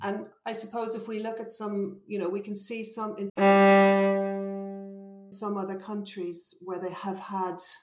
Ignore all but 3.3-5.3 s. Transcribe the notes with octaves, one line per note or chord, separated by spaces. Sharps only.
G3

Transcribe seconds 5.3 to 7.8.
some other countries where they have had